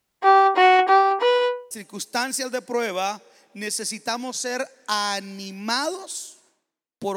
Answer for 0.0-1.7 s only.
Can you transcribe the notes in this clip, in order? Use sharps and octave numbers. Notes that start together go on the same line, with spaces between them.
G4
F#4
G4
B4